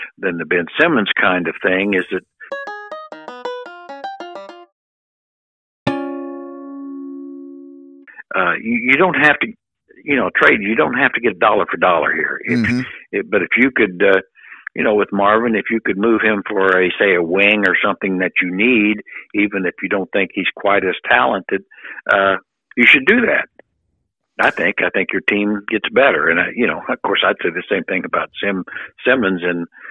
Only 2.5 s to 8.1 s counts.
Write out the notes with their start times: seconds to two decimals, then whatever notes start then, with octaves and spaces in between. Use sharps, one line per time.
2.52 C#5
2.67 G#4
2.91 D#5
3.12 D#3
3.28 B3
3.45 B4
3.66 F4
3.89 C#4
4.04 G5
4.20 F4
4.35 G3
4.49 F4
5.87 C#4 F4 D5 G#5